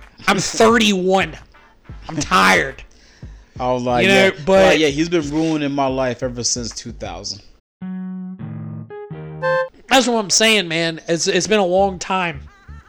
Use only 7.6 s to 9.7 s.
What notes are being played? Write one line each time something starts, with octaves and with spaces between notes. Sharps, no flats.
F#3
A2 C3 D#3
G#4
D#3 G4 A#4
C5 A5